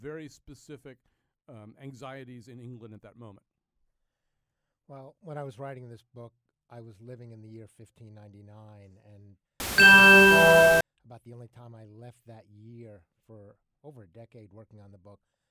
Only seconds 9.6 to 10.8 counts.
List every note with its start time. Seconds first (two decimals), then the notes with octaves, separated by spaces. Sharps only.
9.78 G3 G6 E7 G7
10.30 E3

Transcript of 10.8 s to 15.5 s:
about the only time I left that year for over a decade working on the book